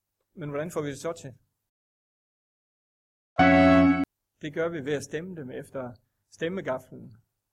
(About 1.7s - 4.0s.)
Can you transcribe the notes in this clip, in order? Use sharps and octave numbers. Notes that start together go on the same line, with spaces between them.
F2 C#4 C#5 E5 F#5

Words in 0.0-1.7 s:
Men hvordan får vi det så til?